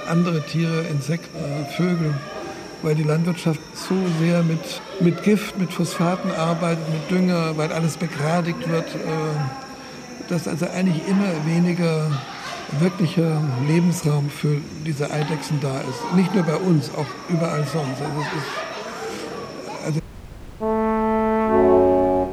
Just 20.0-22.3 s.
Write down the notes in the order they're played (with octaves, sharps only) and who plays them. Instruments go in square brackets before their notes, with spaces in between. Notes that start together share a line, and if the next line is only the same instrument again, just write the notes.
[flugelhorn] A3
[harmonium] F#2